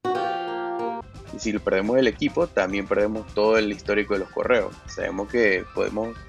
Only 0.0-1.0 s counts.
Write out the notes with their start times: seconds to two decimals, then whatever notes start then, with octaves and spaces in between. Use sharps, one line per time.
0.05 F#4
0.15 F3 F4 G4
0.48 A#3
0.79 A#3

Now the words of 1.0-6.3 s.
Y si perdemos el equipo, también perdemos todo el histórico de los correos. Sabemos que podemos